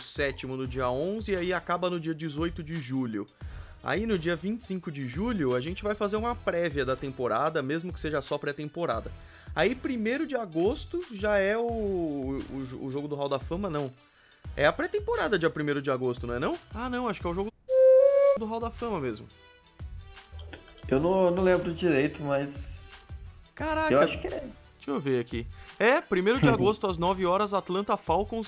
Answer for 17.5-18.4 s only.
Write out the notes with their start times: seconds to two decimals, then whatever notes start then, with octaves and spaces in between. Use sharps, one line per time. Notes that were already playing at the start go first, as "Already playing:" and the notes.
17.70 C5
17.99 C#5